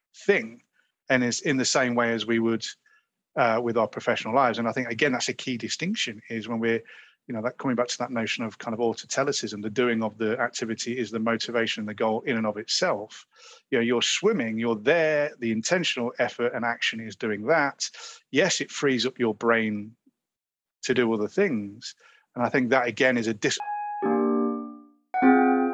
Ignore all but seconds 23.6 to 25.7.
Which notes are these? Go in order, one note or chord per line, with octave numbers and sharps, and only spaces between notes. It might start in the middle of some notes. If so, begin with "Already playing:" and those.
Already playing: G#5
A#3 D4 G4
F#5
C4 F4 G#4 G5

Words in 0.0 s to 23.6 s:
thing, and is in the same way as we would uh, with our professional lives. And I think again that's a key distinction is when we're, you know, that coming back to that notion of kind of autotelicism, the doing of the activity is the motivation, the goal in and of itself. You know, you're swimming, you're there, the intentional effort and action is doing that yes, it frees up your brain to do other things. And I think that again is a dis.